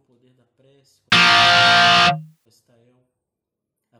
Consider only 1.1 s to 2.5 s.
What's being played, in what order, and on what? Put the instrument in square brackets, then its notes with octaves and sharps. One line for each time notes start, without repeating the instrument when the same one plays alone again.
[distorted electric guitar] F3 A#3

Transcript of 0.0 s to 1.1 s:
poder da prece com